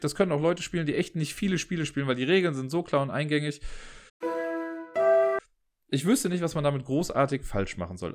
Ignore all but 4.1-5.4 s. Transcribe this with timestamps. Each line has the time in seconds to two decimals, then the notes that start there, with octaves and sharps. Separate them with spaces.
4.22 E4 B4
4.96 G4 E5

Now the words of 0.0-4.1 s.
Das können auch Leute spielen, die echt nicht viele Spiele spielen, weil die Regeln sind so klar und eingängig.